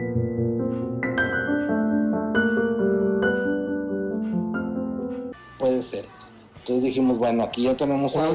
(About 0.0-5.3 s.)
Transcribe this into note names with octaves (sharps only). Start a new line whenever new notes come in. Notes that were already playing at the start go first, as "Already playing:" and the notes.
Already playing: A#2 F3 B3 B6
A#2
A#2
C4
B2
C4 B6
G6
C4
F#6
D4
A3
D4
A3
A#3 F#6
A#3
G3
G3
B3 F#6
D4
D4
G3
A3
F3
C4 F6
C4
B3